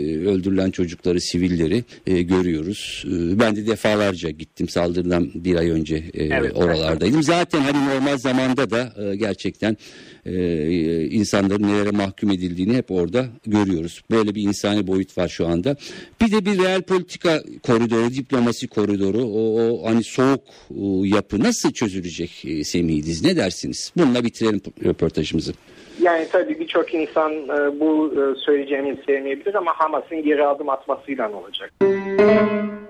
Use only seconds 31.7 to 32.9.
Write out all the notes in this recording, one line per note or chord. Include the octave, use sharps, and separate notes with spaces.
G3
G#3
A3
G#3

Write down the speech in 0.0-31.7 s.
öldürülen çocukları, sivilleri e, görüyoruz. E, ben de defalarca gittim saldırıdan bir ay önce e, evet, oralardaydım. Zaten hani normal zamanda da e, gerçekten e, insanların nelere mahkum edildiğini hep orada görüyoruz. Böyle bir insani boyut var şu anda. Bir de bir real politika koridoru, diplomasi koridoru, o, o hani soğuk o, yapı nasıl çözülecek e, Semih İdiz? Ne dersiniz? Bununla bitirelim röportajımızı. Yani tabii birçok insan e, bu e, söyleyeceğimi sevmeyebilir ama Hamas'ın geri adım atmasıyla olacak?